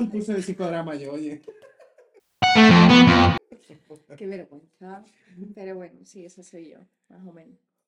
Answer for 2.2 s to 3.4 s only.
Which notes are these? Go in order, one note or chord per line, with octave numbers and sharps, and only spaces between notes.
F#5
A3
F2
B3
F2